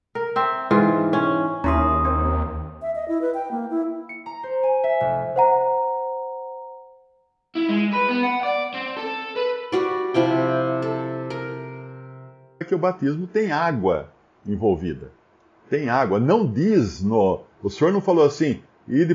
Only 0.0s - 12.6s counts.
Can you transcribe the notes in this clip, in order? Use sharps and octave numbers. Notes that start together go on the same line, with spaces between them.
A#4
C4 E5
G#2 E3 F4
C#4
D#2 C#4 E4 A#5 C6 D#6
C4
E5
D#5
E4
B4
G5
A#3
E4
C#7
A#5
C5
G#5
E5
F1
C5 F#5 A#5
E4
G#3
B4
B3
F#5
D5
C4
A4
B4
G3 F#4 D5
C3 F3 E4 G5
A4
A#4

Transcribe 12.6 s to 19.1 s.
é que o batismo tem água envolvida tem água. Não diz no. O Senhor não falou assim, ide